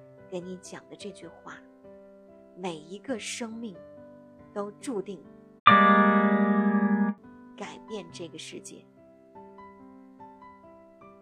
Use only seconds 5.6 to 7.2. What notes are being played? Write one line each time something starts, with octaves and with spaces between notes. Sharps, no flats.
G3 G#3 A#3 D5 D6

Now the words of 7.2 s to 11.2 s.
改变这个世界。